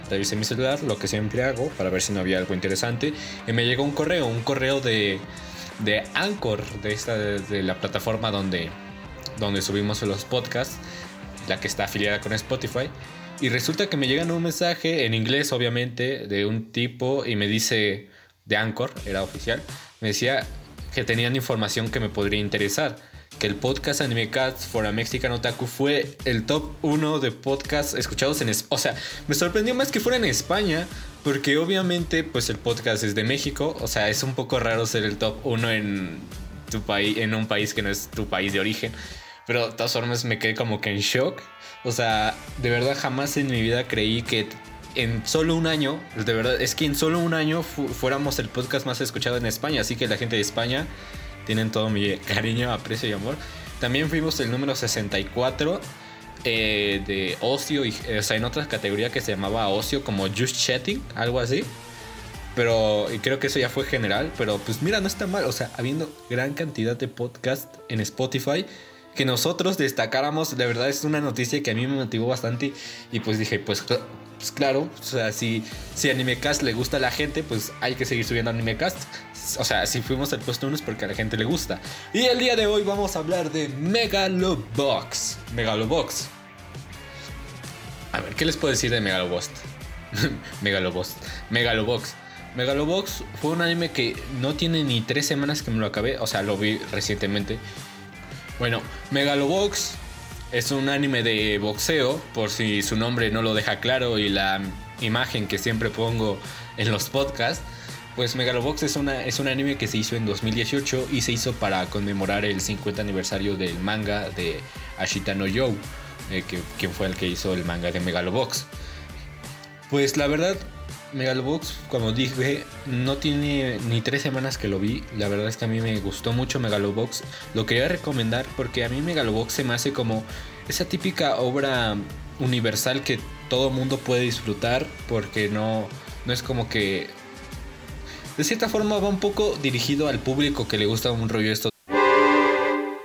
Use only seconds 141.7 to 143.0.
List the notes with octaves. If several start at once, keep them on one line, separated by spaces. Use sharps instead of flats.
D4 G4 G#4 B4 C5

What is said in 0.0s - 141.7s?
Revisé mi celular, lo que siempre hago, para ver si no había algo interesante. Y me llegó un correo, un correo de, de Anchor, de, esta, de, la plataforma donde, donde subimos los podcasts, la que está afiliada con Spotify. Y resulta que me llega un mensaje en inglés, obviamente, de un tipo y me dice, de Anchor, era oficial, me decía que tenían información que me podría interesar que el podcast Anime Cats for a Mexican Otaku fue el top 1 de podcasts escuchados en... O sea, me sorprendió más que fuera en España, porque obviamente pues el podcast es de México, o sea, es un poco raro ser el top 1 en, tu país, en un país que no es tu país de origen. Pero de todas formas me quedé como que en shock. O sea, de verdad jamás en mi vida creí que en solo un año, de verdad, es que en solo un año fuéramos el podcast más escuchado en España. Así que la gente de España tienen todo mi cariño, aprecio y amor. También fuimos el número 64 eh, de ocio, y, o sea, en otra categoría que se llamaba ocio, como Just Chatting, algo así. Pero y creo que eso ya fue general. Pero pues mira, no está mal. O sea, habiendo gran cantidad de podcast en Spotify, que nosotros destacáramos, de verdad es una noticia que a mí me motivó bastante. Y pues dije, pues, pues claro, o sea, si, si Animecast le gusta a la gente, pues hay que seguir subiendo Animecast. O sea, si fuimos al puesto 1 es porque a la gente le gusta. Y el día de hoy vamos a hablar de Megalobox. Megalobox. A ver, ¿qué les puedo decir de Megalobox? Megalobox. Megalobox. Megalobox fue un anime que no tiene ni tres semanas que me lo acabé. O sea, lo vi recientemente. Bueno, Megalobox es un anime de boxeo, por si su nombre no lo deja claro y la imagen que siempre pongo en los podcasts. Pues Megalobox es, una, es un anime que se hizo en 2018 y se hizo para conmemorar el 50 aniversario del manga de Ashita no Yo, eh, que, quien fue el que hizo el manga de Megalobox. Pues la verdad, Megalobox, como dije, no tiene ni tres semanas que lo vi. La verdad es que a mí me gustó mucho Megalobox. Lo quería recomendar porque a mí Megalobox se me hace como esa típica obra universal que todo mundo puede disfrutar porque no, no es como que de cierta forma va un poco dirigido al público que le gusta un rollo esto